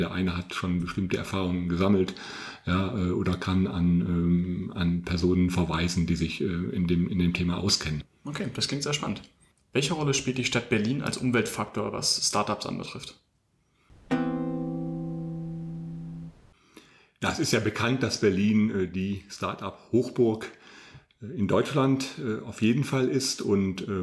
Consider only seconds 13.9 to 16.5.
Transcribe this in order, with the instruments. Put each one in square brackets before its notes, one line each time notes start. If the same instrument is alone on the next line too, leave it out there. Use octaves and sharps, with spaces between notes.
[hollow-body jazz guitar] E3 B3 C4